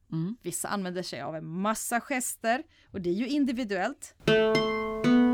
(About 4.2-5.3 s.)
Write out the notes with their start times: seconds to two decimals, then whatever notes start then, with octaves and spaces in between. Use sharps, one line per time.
4.28 A3
4.55 C6
5.04 B3